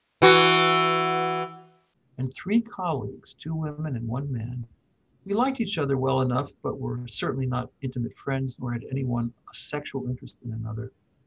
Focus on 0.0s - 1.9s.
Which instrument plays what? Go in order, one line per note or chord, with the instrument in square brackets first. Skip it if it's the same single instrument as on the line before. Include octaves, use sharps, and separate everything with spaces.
[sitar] E3 F#4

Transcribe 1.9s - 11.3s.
and three colleagues, two women and one man, we liked each other well enough, but were certainly not intimate friends, nor had anyone a sexual interest in another.